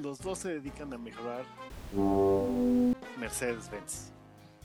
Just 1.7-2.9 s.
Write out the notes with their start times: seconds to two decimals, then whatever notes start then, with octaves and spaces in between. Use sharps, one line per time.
1.93 G2
2.41 B3